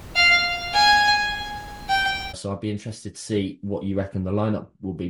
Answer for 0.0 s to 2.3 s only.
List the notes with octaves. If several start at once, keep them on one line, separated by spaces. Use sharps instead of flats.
F5
G#5
G5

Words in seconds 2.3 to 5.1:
So I'd be interested to see what you reckon the lineup will be.